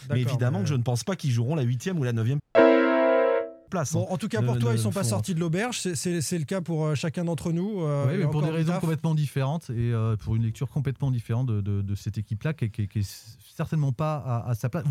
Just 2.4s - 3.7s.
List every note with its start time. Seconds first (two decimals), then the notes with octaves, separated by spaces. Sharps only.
2.55 C4 E4 A#4 C5 C#5 E5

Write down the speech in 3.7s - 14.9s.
place. Bon, hein. en tout cas, Ne- pour toi, ne- ils sont ne pas font- sortis de l'auberge. C'est- le cas pour euh, chacun d'entre nous. euh, y mais a pour des raisons complètement différentes et euh, pour une lecture complètement différente de, de- de cette équipe-là qui est certainement pas à, à sa place.